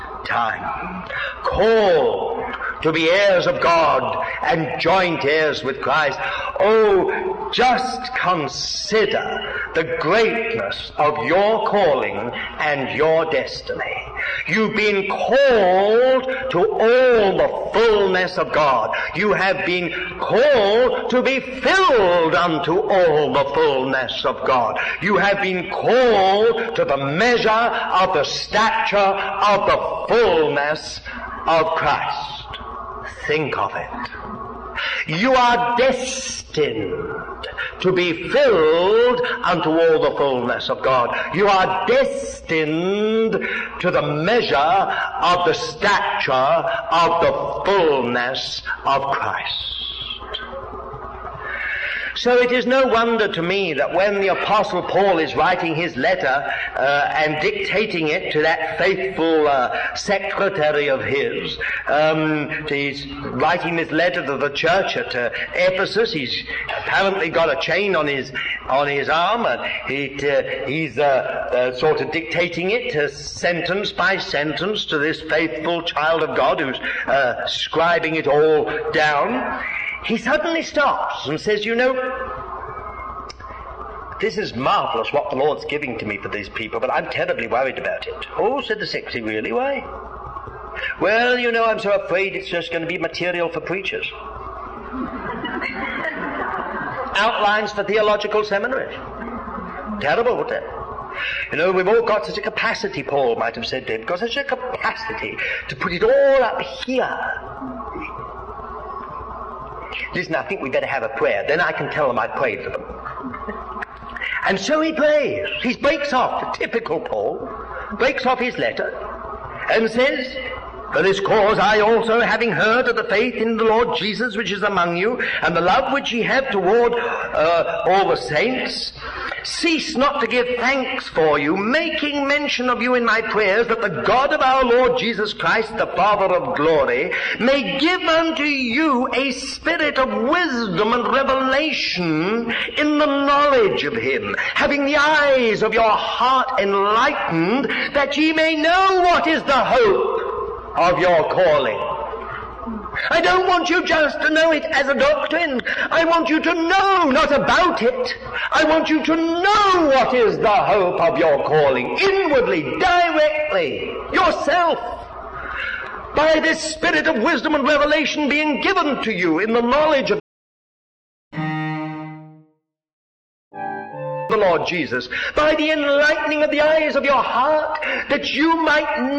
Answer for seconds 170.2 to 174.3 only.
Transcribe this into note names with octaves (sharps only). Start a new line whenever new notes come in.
D#3
A1 G2 D3 G4 G5 G#5
D3 C5 A5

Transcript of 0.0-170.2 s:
time. Called to be heirs of God and joint heirs with Christ. Oh, just consider the greatness of your calling and your destiny. You've been called to all the fullness of God. You have been called to be filled unto all the fullness of God. You have been called to the measure of the stature of the fullness of Christ. Think of it. You are destined to be filled unto all the fullness of God. You are destined to the measure of the stature of the fullness of Christ. So it is no wonder to me that when the Apostle Paul is writing his letter uh, and dictating it to that faithful uh, secretary of his, um, he's writing this letter to the church at uh, Ephesus. He's apparently got a chain on his on his arm, and he, uh, he's uh, uh, sort of dictating it sentence by sentence to this faithful child of God who's scribing it all down. He suddenly stops and says, "You know." This is marvellous what the Lord's giving to me for these people, but I'm terribly worried about it. Oh, said the secretary, really? Why? Well, you know, I'm so afraid it's just going to be material for preachers. Outlines for theological seminaries. Terrible, wouldn't it? You know, we've all got such a capacity, Paul might have said, David, got such a capacity to put it all up here. Listen, I think we better have a prayer. Then I can tell them I prayed for them. And so he prays. He breaks off, the typical Paul, breaks off his letter and says, for this cause I also, having heard of the faith in the Lord Jesus which is among you, and the love which ye have toward uh, all the saints, cease not to give thanks for you, making mention of you in my prayers, that the God of our Lord Jesus Christ, the Father of glory, may give unto you a spirit of wisdom and revelation in the knowledge of him, having the eyes of your heart enlightened, that ye may know what is the hope of your calling. I don't want you just to know it as a doctrine. I want you to know not about it. I want you to know what is the hope of your calling inwardly, directly, yourself by this spirit of wisdom and revelation being given to you in the knowledge of